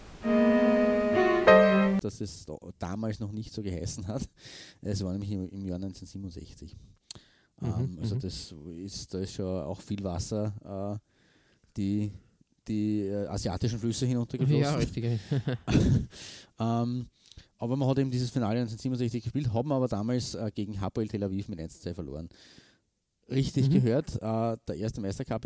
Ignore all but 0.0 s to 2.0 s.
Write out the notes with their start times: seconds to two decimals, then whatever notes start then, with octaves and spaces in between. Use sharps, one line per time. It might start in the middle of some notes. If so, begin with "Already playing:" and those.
0.24 G#3 A#3 B3 D#5
1.11 F4 F#4
1.47 G3 G4 A4 C5 D#5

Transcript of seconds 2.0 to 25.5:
dass es da, damals noch nicht so geheißen hat. Es war nämlich im, im Jahr 1967. Mhm, ähm, also mhm. das ist, da ist schon auch viel Wasser äh, die, die äh, asiatischen Flüsse hinuntergeflossen. Ja, richtig. Ähm, aber man hat eben dieses Finale 1967 gespielt, haben aber damals äh, gegen Hapoel Tel Aviv mit 1-2 verloren. Richtig Mhm. gehört, äh, der erste Meistercup